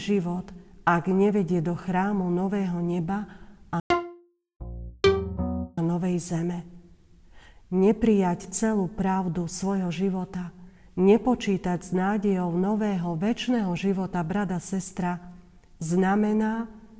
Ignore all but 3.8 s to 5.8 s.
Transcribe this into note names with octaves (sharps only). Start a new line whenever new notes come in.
F4
A#1
E2 G#2 F#3 G4
E2 F#3 B3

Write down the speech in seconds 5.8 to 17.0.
novej zeme. Neprijať celú pravdu svojho života, nepočítať s nádejou nového väčšného života brada sestra, znamená